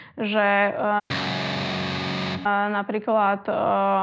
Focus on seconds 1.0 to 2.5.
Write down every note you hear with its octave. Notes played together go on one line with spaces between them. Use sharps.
C#2 F#2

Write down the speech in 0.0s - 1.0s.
že e,